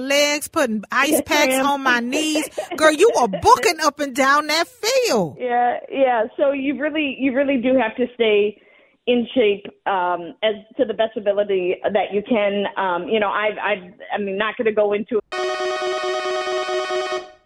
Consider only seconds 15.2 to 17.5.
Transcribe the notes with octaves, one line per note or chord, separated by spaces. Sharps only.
F#4 D#5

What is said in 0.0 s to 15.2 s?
legs, putting ice packs on my knees. Girl, you are booking up and down that field. Yeah, yeah. So you really, you really do have to stay in shape um, as to the best ability that you can. Um, you know, I've, I've, I mean, not going to go into